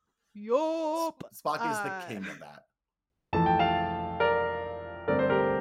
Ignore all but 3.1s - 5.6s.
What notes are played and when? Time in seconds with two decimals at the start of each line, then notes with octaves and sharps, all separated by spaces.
3.33 F2 E3 A3 A5
3.46 G5
3.59 F5 A5
4.20 A#4 D5
5.08 G2 D3 A3 C4 A#4 D5
5.19 C5
5.30 G4 A#4